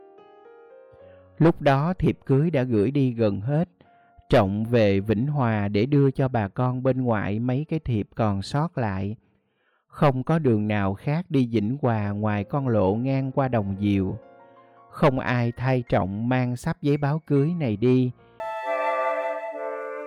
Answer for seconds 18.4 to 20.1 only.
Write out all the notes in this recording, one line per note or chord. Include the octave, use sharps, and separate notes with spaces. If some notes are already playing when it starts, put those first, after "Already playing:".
Already playing: E5 A5
D4 G4 C5
D4 A4 C5